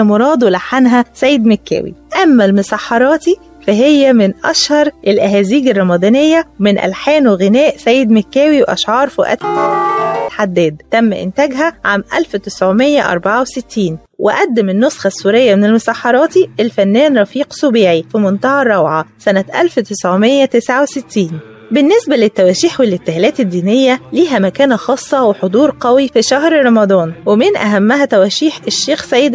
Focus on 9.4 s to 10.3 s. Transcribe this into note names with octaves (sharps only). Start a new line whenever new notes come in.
E2 F4 G#4
A3 D4
G4
G#4 A4
E2 A#2 F#3 E5 F5
A#4 C#5